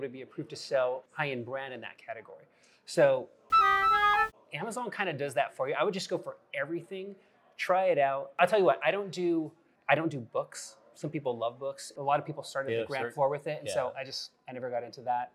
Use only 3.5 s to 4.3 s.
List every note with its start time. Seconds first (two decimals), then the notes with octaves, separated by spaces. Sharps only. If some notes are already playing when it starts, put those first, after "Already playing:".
3.52 E6
3.61 G4 D#6
3.81 E6
3.92 G#4
4.02 D#6
4.13 A4 G#5